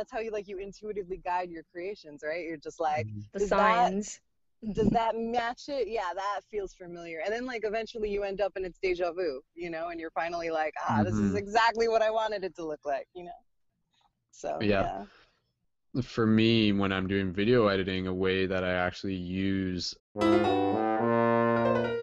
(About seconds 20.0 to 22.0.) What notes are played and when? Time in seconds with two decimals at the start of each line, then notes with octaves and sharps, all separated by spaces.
20.16 G#2
20.21 E4
20.32 F4
20.44 G2 F#4
20.72 A2
21.00 A#2
21.56 A#4
21.65 C5
21.75 B4
21.84 A#4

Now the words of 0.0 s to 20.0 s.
that's how you like you intuitively guide your creations right? You're just like The does that- signs. does that match it? Yeah that feels familiar. And then like eventually you end up and it's deja vu you know and you're finally like ah this is Mhm. exactly what i wanted it to look like you know? So Yeah. yeah for me when i'm doing video editing a way that i actually use